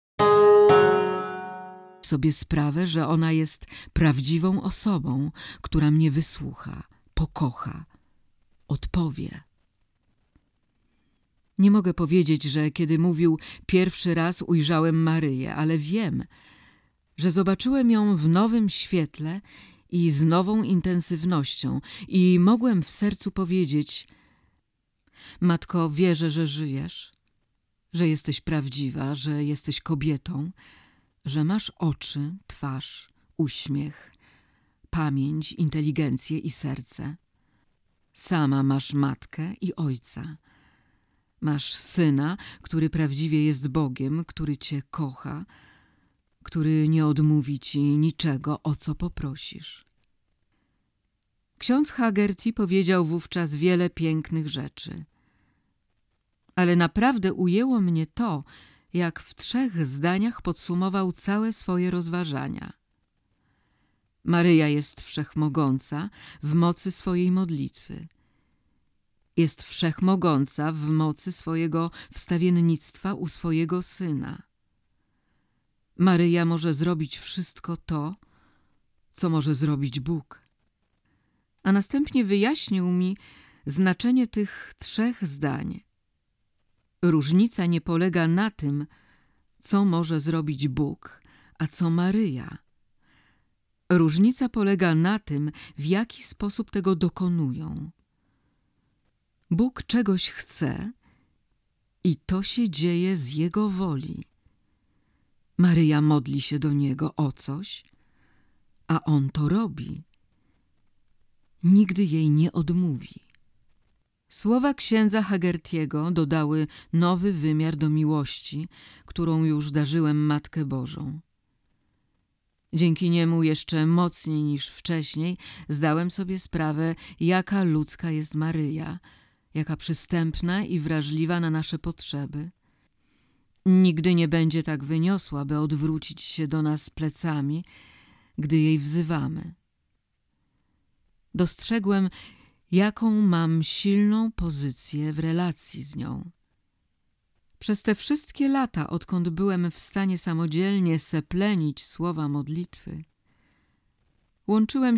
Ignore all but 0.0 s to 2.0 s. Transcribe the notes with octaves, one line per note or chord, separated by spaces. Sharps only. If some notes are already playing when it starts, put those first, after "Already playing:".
G#3
F#3